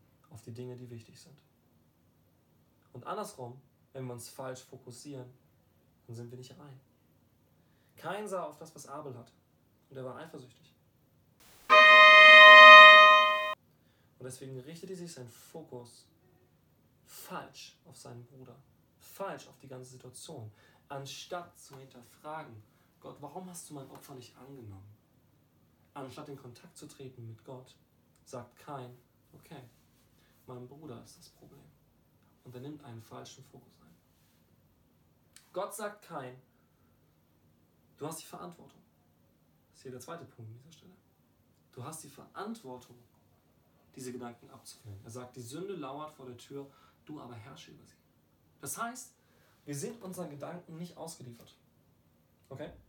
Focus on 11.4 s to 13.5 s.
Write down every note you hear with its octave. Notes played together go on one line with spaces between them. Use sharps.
D#5 C6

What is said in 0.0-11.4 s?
auf die Dinge, die wichtig sind. Und andersrum, wenn wir uns falsch fokussieren, dann sind wir nicht rein. Kein sah auf das, was Abel hatte. Und er war eifersüchtig.